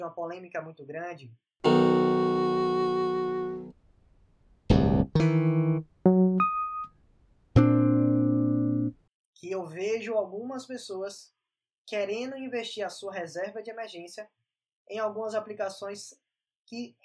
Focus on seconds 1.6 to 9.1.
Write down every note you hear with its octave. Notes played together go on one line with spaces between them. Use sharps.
B1 D#3 F#4
D1 C2 G2
D#3 E3
F#3
D#6
A#2 C4 D4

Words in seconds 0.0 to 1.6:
uma polêmica muito grande,